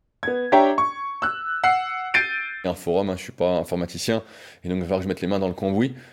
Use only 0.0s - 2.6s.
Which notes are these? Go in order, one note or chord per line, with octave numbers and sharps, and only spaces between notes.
B3 G#6
D4 G4 C#5 E5 G5 A#5
C#6
E6 F#6
F#5 E6 C7
G6 A6 C7 D7 D#7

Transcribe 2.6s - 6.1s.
un forum. Hein. Je suis pas informaticien. Et donc, il va falloir que je mette les mains dans le cambouis.